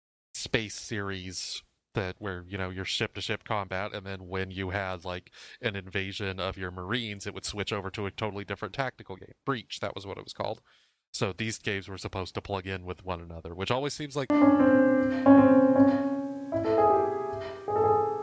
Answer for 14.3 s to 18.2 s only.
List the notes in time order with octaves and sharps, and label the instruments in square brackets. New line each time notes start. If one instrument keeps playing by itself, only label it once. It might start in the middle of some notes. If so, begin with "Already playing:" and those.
Already playing: [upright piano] D4
C#4
C4
C#4
C4
C#4
E4
A4
G#4
G4
G#4
A4
G#4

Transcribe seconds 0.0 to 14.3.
space series that where you know your ship to ship combat, and then when you had like an invasion of your marines, it would switch over to a totally different tactical game. Breach, that was what it was called. So these games were supposed to plug in with one another, which always seems like